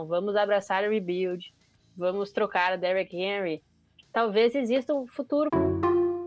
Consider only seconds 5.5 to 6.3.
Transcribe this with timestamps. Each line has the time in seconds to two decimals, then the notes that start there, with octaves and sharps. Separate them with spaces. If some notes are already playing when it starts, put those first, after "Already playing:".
5.52 F#2 D3 F#3 E4 F#4
5.83 F4 G4